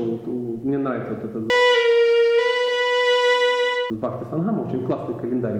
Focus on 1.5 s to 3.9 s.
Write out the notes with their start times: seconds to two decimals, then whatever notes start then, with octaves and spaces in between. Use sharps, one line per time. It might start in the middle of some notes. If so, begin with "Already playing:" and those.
Already playing: B4
1.74 A#4
2.39 B4
2.70 B4